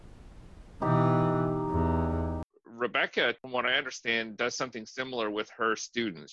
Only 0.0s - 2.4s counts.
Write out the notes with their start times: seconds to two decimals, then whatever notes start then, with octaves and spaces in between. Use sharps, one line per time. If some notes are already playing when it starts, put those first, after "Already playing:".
0.82 B2 E3 D#4 G4
1.69 E2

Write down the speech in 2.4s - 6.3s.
Rebecca, from what I understand, does something similar with her students.